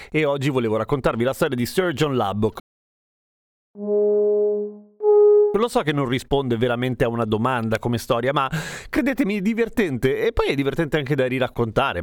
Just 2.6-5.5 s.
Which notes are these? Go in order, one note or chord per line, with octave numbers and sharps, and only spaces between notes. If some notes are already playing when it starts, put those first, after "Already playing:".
G#3
G#4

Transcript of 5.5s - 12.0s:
Lo so che non risponde veramente a una domanda come storia, ma credetemi è divertente e poi è divertente anche da riraccontare.